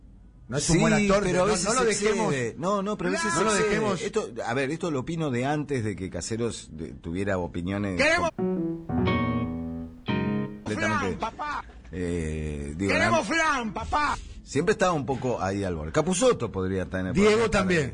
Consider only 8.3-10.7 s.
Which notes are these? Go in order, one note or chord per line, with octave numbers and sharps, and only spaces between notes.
F#3
E3
E2
F#2
E2 A#2 A#3 D#4 A#4 C#5
F#2 C#3 G#3 D#4 A#4
G#2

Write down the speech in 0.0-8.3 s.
No es un Sí, buen actor, pero a no, veces no lo dejemos. excede. No, no, pero a veces No lo dejemos. Esto, a ver, esto lo opino de antes de que Caseros de- tuviera opiniones ¡Queremos